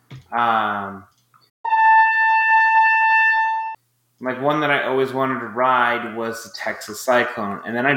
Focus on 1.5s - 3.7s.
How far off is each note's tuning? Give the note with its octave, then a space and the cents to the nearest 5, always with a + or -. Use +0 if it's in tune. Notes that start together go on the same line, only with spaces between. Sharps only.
A5 +15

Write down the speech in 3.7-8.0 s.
like one that I always wanted to ride was the Texas Cyclone, and then I